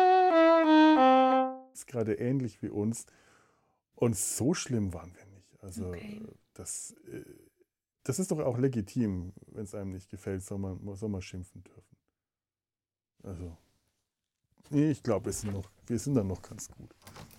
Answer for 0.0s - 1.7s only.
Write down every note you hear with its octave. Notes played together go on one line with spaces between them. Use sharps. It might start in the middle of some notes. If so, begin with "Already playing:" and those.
Already playing: F#4
E4
D#4
C4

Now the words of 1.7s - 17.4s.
es gerade ähnlich wie uns. Und so schlimm waren wir nicht. Also okay. das, äh, das ist doch auch legitim, wenn es einem nicht gefällt, soll man, soll man schimpfen dürfen. Also, nee, ich glaube, wir, wir sind dann noch ganz gut.